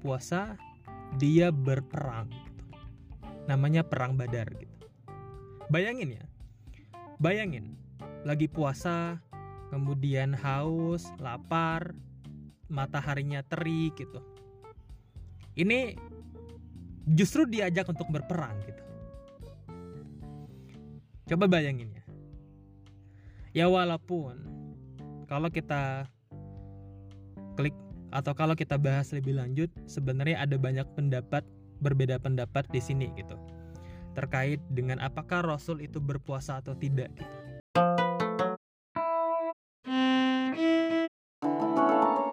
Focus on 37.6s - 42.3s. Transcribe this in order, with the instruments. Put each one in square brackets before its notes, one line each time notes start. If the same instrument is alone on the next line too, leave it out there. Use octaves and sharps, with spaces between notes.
[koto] F3
B4
A3
F#3
[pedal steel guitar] E4
[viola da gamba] C4
E4
[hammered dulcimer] D3 E3
A3 E4
B3 C#4 C#5 F#5
A4 F5
A#3 A5 A#5
C#5